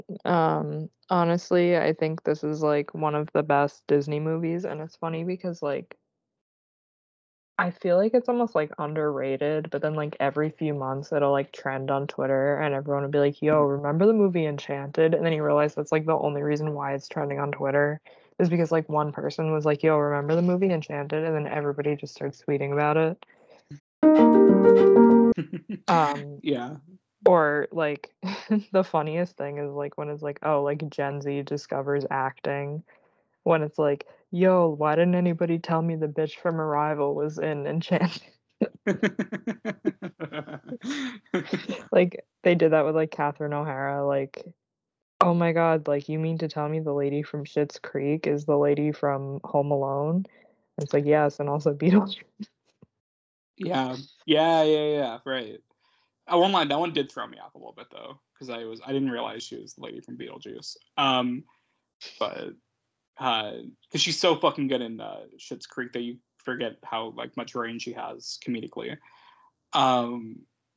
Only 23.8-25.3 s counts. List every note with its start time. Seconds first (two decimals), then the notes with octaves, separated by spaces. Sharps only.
24.03 D#4
24.19 A#3
24.35 G4
24.49 G3
24.65 A#4
24.80 G4
24.96 A#3
25.10 A#3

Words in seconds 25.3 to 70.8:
Um, yeah, or like the funniest thing is like when it's like, "Oh, like Gen Z discovers acting." When it's like, "Yo, why didn't anybody tell me the bitch from Arrival was in Enchanted?" like they did that with like Catherine O'Hara. Like, oh my god, like you mean to tell me the lady from Schitt's Creek is the lady from Home Alone? And it's like yes, and also Beetlejuice. yeah, yeah, yeah, yeah. Right. I won't lie, that one did throw me off a little bit though, because I was I didn't realize she was the lady from Beetlejuice. Um, but uh because she's so fucking good in uh, Schitt's Creek that you forget how like much range she has comedically. Um,